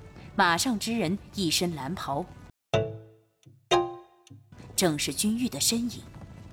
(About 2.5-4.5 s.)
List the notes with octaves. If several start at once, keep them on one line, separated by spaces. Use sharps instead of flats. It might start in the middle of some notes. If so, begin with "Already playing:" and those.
A2 E3
F4 C5 D#5 G5 G#5